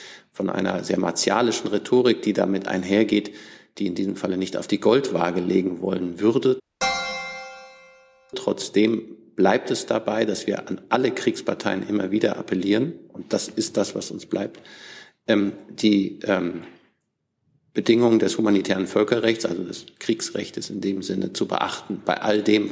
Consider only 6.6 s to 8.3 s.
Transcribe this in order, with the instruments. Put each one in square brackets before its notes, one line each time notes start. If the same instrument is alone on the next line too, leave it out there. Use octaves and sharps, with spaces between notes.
[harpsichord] C5 F5 G5 C6 C#6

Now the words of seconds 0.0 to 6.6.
von einer sehr martialischen Rhetorik, die damit einhergeht, die in diesem Falle nicht auf die Goldwaage legen wollen würde.